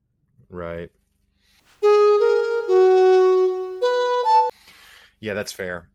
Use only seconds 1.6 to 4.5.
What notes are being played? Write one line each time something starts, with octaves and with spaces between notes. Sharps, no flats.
G#4
A#4
F#4
B4
A5